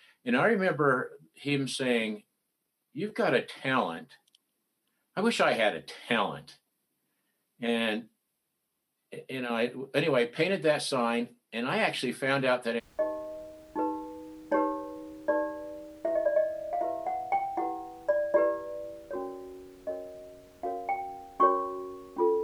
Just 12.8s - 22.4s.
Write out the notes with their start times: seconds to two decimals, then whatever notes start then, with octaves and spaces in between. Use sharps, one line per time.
12.99 D#4 G4 B4 D#5
13.76 D#4 G4 B4
14.52 D#4 G4 B4 C#5
15.28 D#4 G4 B4 D5
16.05 E4 G4 B4 E5
16.15 D#5
16.26 D5
16.36 D#5
16.73 F5
16.81 E4 G4 B4 E5
17.07 F#5
17.32 G5
17.57 E4 G4 B4 F#5
18.09 D5
18.34 E4 G4 B4 D5
19.11 C#4 F#4 A#4 C#5
19.87 C#4 F#4 A#4 C#5 D#5
20.63 C#4 F#4 A#4 C#5 F5
20.89 G5
21.40 C#4 F#4 A#4 C#5 C#6
22.16 C#4 F4 A4